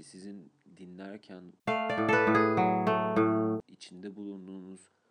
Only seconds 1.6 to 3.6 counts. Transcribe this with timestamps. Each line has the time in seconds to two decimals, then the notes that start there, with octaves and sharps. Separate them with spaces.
1.67 A3 F5
1.89 D5
1.98 A2
2.09 A4 B4
2.27 A2
2.35 G#4
2.57 F#3
2.87 A3
3.16 A2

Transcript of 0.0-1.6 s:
sizin dinlerken